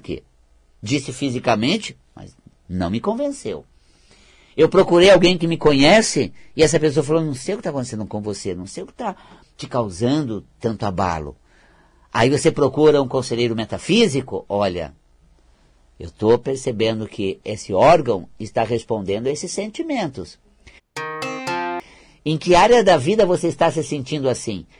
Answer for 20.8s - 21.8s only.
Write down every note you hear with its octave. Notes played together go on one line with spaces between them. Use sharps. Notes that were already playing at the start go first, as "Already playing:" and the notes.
D#3
C4
F3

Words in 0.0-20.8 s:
quê. Disse fisicamente, mas não me convenceu. Eu procurei alguém que me conhece e essa pessoa falou: não sei o que está acontecendo com você, não sei o que está te causando tanto abalo. Aí você procura um conselheiro metafísico, olha, eu estou percebendo que esse órgão está respondendo a esses sentimentos.